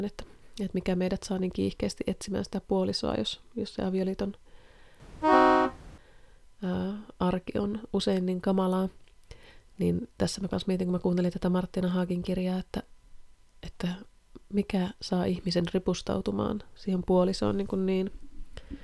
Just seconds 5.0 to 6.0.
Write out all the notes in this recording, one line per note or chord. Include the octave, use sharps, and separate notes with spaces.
C4 D#4 F#4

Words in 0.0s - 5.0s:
että, että mikä meidät saa niin kiihkeästi etsimään sitä puolisoa, jos, jos se avioliiton